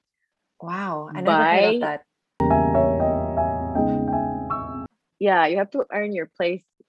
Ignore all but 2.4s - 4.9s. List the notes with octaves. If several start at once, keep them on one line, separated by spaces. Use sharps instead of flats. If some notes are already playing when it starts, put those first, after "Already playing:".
Already playing: E2 C#3 G3 A#3 G5 A#5
E5 G#5
C#5 E5
D#5 G5
E5 G#5
C#3 G#3 B3 D#4 D#5 G5
G5
E5 G#5
C#6 E6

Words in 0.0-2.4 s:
Wow, I never heard of that.